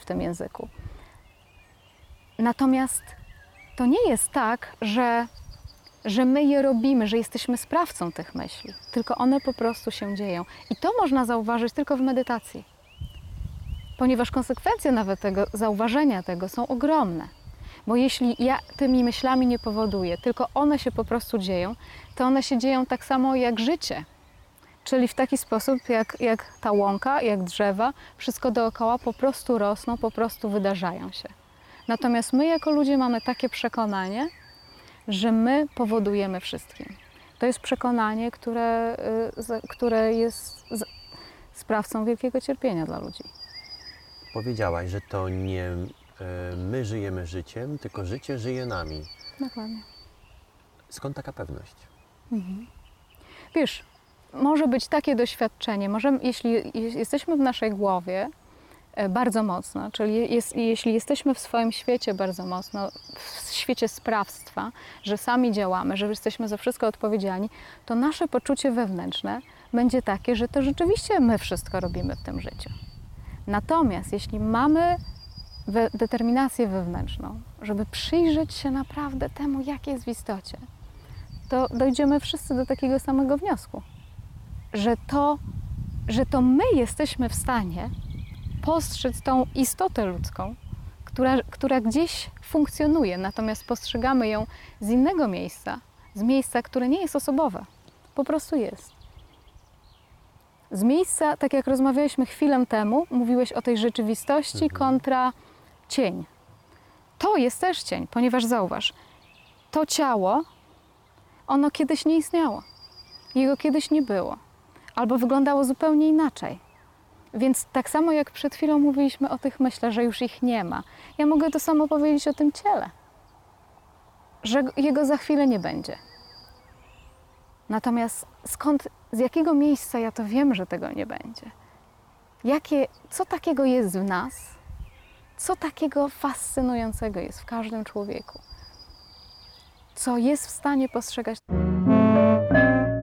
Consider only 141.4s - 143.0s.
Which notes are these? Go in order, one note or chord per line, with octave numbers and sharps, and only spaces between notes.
D#2 F#3
G#2 C3 A3
D5
A#1 F#3 C4 C#4 D#5